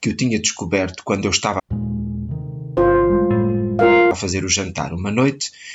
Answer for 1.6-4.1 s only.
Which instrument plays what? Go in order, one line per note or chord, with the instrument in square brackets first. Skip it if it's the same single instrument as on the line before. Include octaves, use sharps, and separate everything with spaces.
[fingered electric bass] D#2 A#2 G#3
C3 D#3
[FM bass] G1 [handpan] F4 C5
[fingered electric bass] F#1 G3 G#3
[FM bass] A2
[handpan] F4 A#4 F5